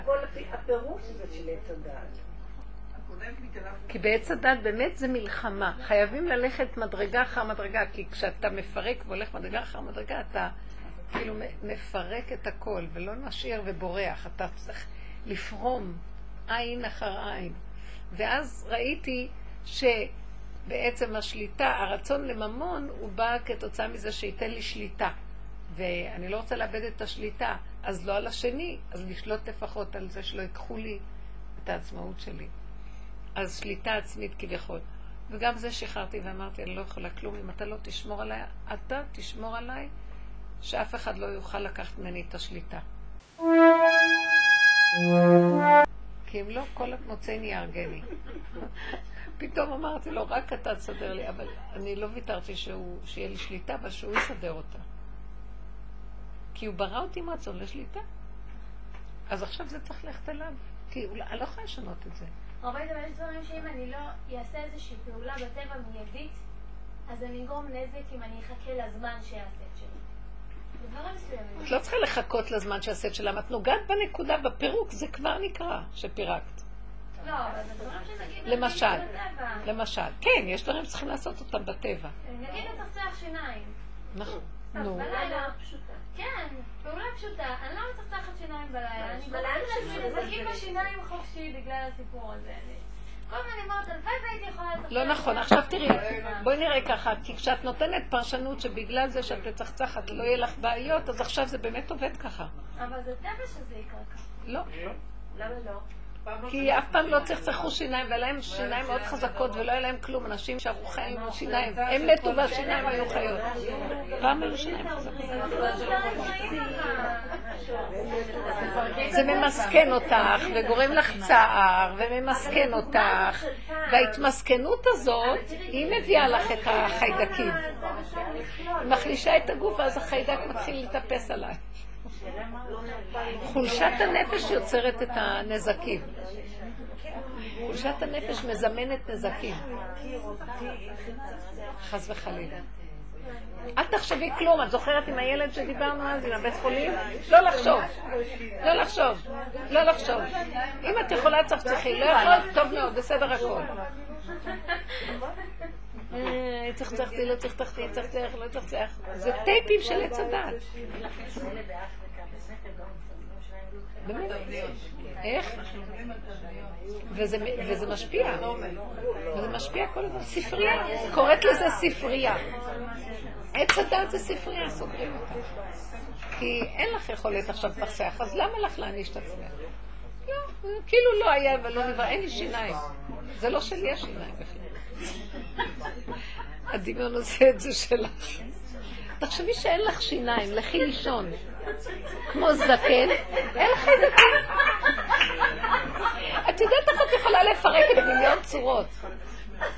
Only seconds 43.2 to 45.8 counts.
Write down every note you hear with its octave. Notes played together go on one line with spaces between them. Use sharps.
E4
G#5
G#5
F3
D4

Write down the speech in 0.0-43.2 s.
כל הפי- הפירוש הזה של עץ הדעת. כי בעץ הדת באמת זה מלחמה. חייבים ללכת מדרגה אחר מדרגה, כי כשאתה מפרק והולך מדרגה אחר מדרגה, אתה כאילו מפרק את הכל, ולא משאיר ובורח. אתה צריך לפרום עין אחר עין. ואז ראיתי שבעצם השליטה, הרצון לממון, הוא בא כתוצאה מזה שייתן לי שליטה. ואני לא רוצה לאבד את השליטה, אז לא על השני, אז לשלוט לפחות על זה שלא ייקחו לי את העצמאות שלי. אז שליטה עצמית כביכול. וגם זה שחררתי ואמרתי, אני לא יכולה כלום, אם אתה לא תשמור עליי, אתה תשמור עליי, שאף אחד לא יוכל לקחת ממני את השליטה.